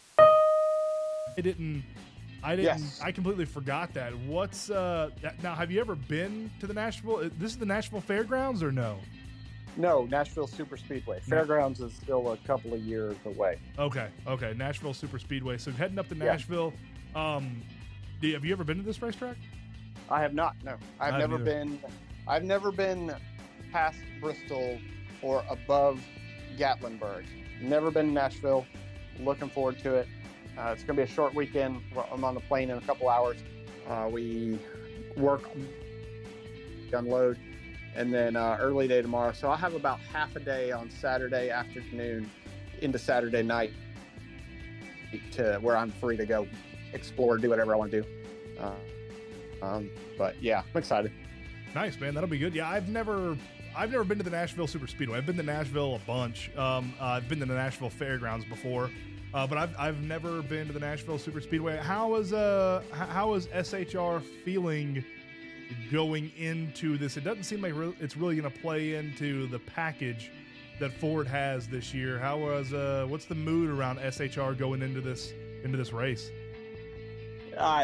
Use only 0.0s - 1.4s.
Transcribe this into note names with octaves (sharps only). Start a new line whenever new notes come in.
D#5